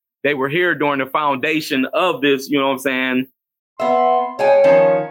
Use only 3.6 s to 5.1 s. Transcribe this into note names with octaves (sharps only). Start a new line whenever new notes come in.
B3 E5 C6
G#3 C#5 G5 G#5
D#3 F3 C#4